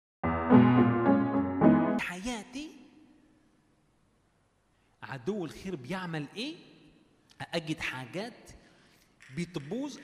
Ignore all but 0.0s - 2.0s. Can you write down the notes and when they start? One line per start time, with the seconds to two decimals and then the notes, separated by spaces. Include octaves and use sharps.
0.24 E2
0.50 B2 G#3 B3
0.77 A#2
1.06 G#3 C#4
1.33 F#2
1.61 E3 G#3 B3 D#4